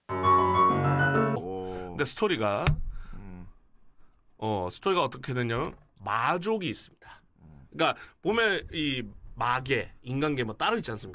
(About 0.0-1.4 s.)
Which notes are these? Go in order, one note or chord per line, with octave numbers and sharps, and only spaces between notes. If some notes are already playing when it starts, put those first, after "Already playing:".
F#2
F#2 C#6
F#3 B5
F#2 C#6
F#1
C#3 E6
C#3 F#6
A3 E6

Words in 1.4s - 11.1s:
오. 근데 스토리가 음. 어 스토리가 어떻게 되냐면 마족이 있습니다. 그러니까 보면 이 마계, 인간계 뭐 따로 있지 않습니까?